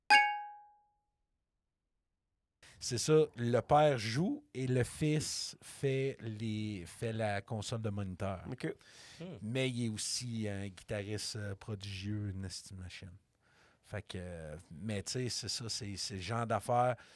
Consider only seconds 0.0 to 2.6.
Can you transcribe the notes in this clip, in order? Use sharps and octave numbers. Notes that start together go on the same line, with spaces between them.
G#5 G6 G#6 C#7 F7